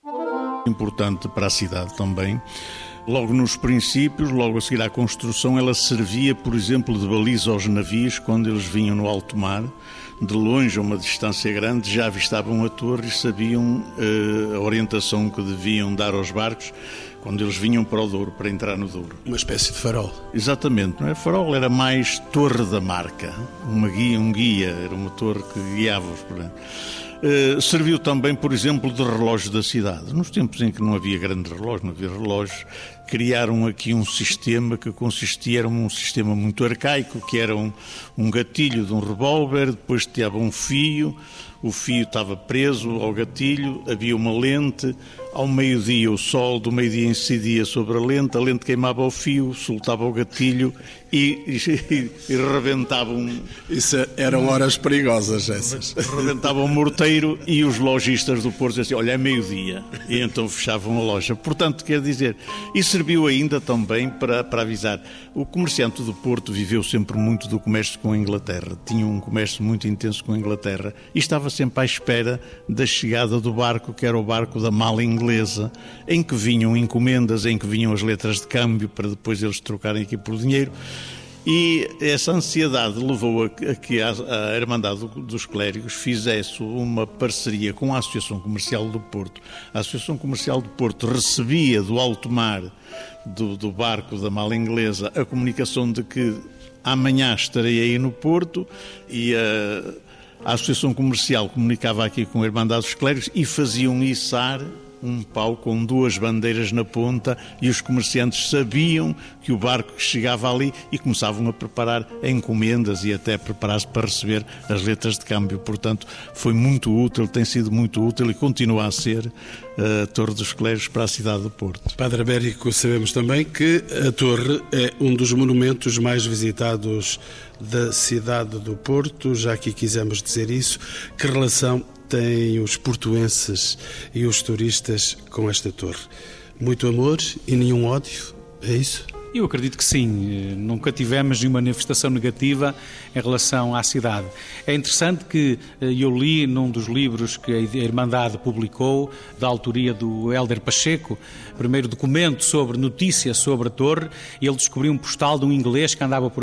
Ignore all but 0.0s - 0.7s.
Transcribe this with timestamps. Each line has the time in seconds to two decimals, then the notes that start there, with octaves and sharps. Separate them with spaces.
0.06 D4
0.12 B3
0.18 E4
0.25 A#4
0.31 C4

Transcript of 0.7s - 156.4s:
importante para a cidade também. Logo nos princípios, logo a seguir à construção, ela servia, por exemplo, de baliza aos navios quando eles vinham no alto mar de longe, a uma distância grande, já avistavam a torre e sabiam uh, a orientação que deviam dar aos barcos quando eles vinham para o Douro, para entrar no Douro. Uma espécie de farol. Exatamente, não é? Farol era mais torre da marca, uma guia, um guia, era uma torre que guiava-os. Uh, serviu também, por exemplo, de relógio da cidade. Nos tempos em que não havia grandes relógios, não havia relógios, criaram aqui um sistema que consistia, era um sistema muito arcaico, que era um, um gatilho de um revólver, depois tinha um fio, o fio estava preso ao gatilho, havia uma lente, ao meio-dia o sol do meio-dia incidia sobre a lente, a lente queimava o fio, soltava o gatilho e, e, e rebentava um... Isso eram horas perigosas essas. Rebentava um morteiro e os lojistas do Porto diziam assim, olha, é meio-dia, e então fechavam a loja. Portanto, quer dizer, isso serviu ainda também para, para avisar. O comerciante do Porto viveu sempre muito do comércio com a Inglaterra, tinha um comércio muito intenso com a Inglaterra e estava sempre à espera da chegada do barco, que era o barco da mala inglesa, em que vinham encomendas, em que vinham as letras de câmbio para depois eles trocarem aqui por dinheiro. E essa ansiedade levou a que a Irmandade dos Clérigos fizesse uma parceria com a Associação Comercial do Porto. A Associação Comercial do Porto recebia do alto mar, do, do barco da mala inglesa, a comunicação de que amanhã estarei aí no Porto e a, a Associação Comercial comunicava aqui com a Irmandade dos Clérigos e faziam içar um pau com duas bandeiras na ponta e os comerciantes sabiam que o barco chegava ali e começavam a preparar encomendas e até preparar-se para receber as letras de câmbio. Portanto, foi muito útil, tem sido muito útil e continua a ser eh, a Torre dos Clérigos para a cidade do Porto. Padre Américo, sabemos também que a Torre é um dos monumentos mais visitados da cidade do Porto, já aqui quisemos dizer isso. Que relação têm os portuenses e os turistas com esta torre? Muito amor e nenhum ódio? É isso? Eu acredito que sim. Nunca tivemos nenhuma manifestação negativa em relação à cidade. É interessante que eh, eu li num dos livros que a Irmandade publicou, da autoria do Hélder Pacheco, primeiro documento sobre notícia sobre a torre, ele descobriu um postal de um inglês que andava por